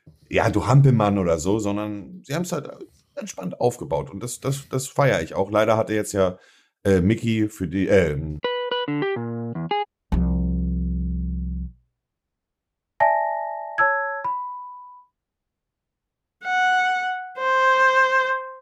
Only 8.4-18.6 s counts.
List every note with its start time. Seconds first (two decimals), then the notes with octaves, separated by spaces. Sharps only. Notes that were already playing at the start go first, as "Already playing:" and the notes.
8.44 B4
8.71 B4
8.88 D3
9.02 G4
9.16 A#2
9.55 E2
9.71 G#4
10.12 C2 F3
13.00 D5 E5 G#5 A5 A#6
13.78 C#5 A5 E6 G#6
14.24 B5
16.45 F#5
17.38 C5